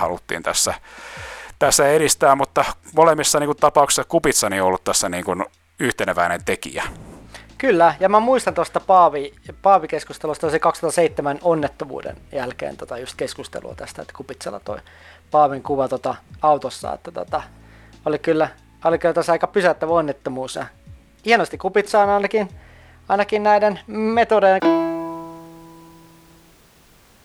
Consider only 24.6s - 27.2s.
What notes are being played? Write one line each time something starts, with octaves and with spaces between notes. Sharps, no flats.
E3 E4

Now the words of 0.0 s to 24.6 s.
haluttiin tässä, tässä edistää, mutta molemmissa niin kuin tapauksissa Kupitsani on ollut tässä niin kuin yhteneväinen tekijä. Kyllä, ja mä muistan tuosta Paavi, Paavi-keskustelusta se 2007 onnettomuuden jälkeen tota just keskustelua tästä, että Kupitsella toi Paavin kuva tota autossa, että tota, oli kyllä, oli kyllä tässä aika pysäyttävä onnettomuus. Ja hienosti Kupitsa on ainakin, ainakin näiden metodeiden